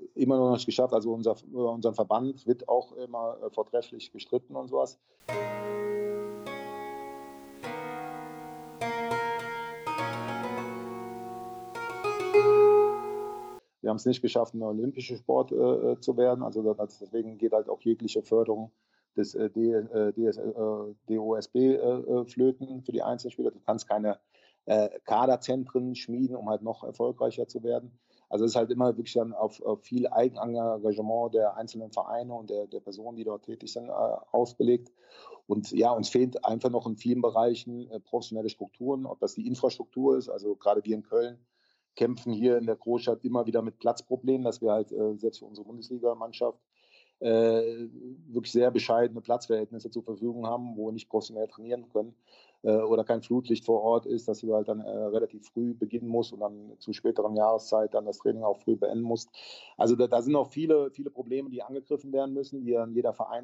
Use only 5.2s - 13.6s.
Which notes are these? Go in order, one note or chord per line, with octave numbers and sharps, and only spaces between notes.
A#2 G#3 D#4
C#4
D#3 A#3 B3
A#3
A#3
A#3
D#4
A#2 F#3 A#3 C#4
D#4
C#4
B3
F#4
A#4
F#4
G#4
F#4
B2 A#3 G#4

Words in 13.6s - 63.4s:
Wir haben es nicht geschafft, ein olympischer Sport äh, äh, zu werden. Also das, deswegen geht halt auch jegliche Förderung des äh, äh, DOSB äh, flöten für die Einzelspieler. Du kannst keine äh, Kaderzentren schmieden, um halt noch erfolgreicher zu werden. Also es ist halt immer wirklich dann auf, auf viel Eigenengagement der einzelnen Vereine und der, der Personen, die dort tätig sind, äh, ausgelegt. Und ja, uns fehlt einfach noch in vielen Bereichen äh, professionelle Strukturen, ob das die Infrastruktur ist, also gerade wir in Köln kämpfen hier in der Großstadt immer wieder mit Platzproblemen, dass wir halt äh, selbst für unsere Bundesligamannschaft äh, wirklich sehr bescheidene Platzverhältnisse zur Verfügung haben, wo nicht professionell trainieren können äh, oder kein Flutlicht vor Ort ist, dass du halt dann äh, relativ früh beginnen musst und dann zu späteren Jahreszeit dann das Training auch früh beenden musst. Also da, da sind noch viele, viele Probleme, die angegriffen werden müssen, die jeder Verein